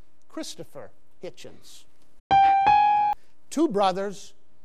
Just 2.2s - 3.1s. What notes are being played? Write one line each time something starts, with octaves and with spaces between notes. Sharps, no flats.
G5
G#5